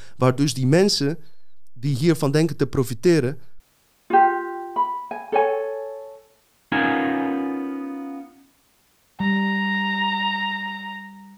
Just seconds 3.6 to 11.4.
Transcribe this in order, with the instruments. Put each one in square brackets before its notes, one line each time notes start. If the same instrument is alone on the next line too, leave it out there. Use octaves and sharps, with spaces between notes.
[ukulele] F4 G4
B5
G#5
A4 C#5 G#5
[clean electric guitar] B3 C#4 D#4 F4 A#4 G#5
[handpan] G3 [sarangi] A#5